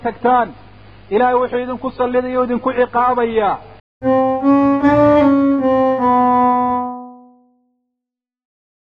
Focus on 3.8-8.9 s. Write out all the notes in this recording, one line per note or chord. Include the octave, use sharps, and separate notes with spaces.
C4
C#4
D4
C#4
C4
B3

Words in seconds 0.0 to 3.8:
tagtaan ilaahay wuxuu idinku sallidaya o idinku ciqaabayaa